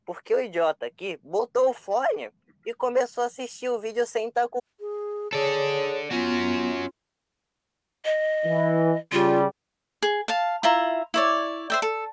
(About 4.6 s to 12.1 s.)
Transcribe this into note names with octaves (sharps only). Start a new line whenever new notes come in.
G#4
G#4 A4 C#5 D5
B3 C#4 F4 F#4
D#5
E3
C#3 G3 F4
G#4
F5 A5
E4 F4 E5 A#5
E4 C#5 D5
C5 E5 G5
A4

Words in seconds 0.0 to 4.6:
porque o idiota aqui botou o fone e começou a assistir o vídeo sem estar com